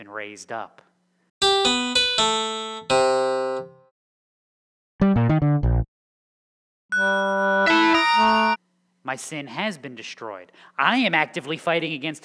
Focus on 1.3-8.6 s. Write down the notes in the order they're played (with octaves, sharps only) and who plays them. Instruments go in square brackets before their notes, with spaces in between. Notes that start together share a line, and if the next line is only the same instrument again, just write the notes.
[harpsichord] G4
B3
B4
A3
C3
[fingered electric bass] G3
A#2
D#3
D3
A#1
[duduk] G3 [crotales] F#6
[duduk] E4 [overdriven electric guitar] E5 A5
[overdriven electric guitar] A#5 [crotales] D#6 D7
[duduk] A3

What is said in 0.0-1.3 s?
been raised up.